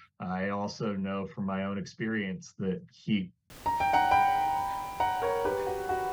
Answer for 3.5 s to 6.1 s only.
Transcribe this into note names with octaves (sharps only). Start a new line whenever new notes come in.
A#5
G5
F#5 A#5
G5 B5
F#5 A#5
A#4 C#5
G4 B4
F#4
F#4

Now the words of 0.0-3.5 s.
I also know from my own experience that heat.